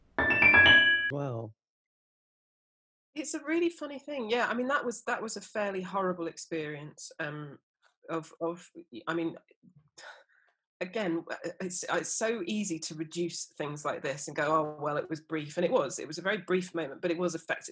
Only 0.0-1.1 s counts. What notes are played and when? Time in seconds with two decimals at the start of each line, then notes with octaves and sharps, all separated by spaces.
0.19 A6
0.30 E7
0.42 D7
0.54 G#6
0.66 F#7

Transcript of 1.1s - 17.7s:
well. It's a really funny thing. Yeah, I mean that was that was a fairly horrible experience. Um, of of I mean again, uh, it's, uh, it's so easy to reduce things like this and go, oh well, it was brief, and it was. It was a very brief moment, but it was effect.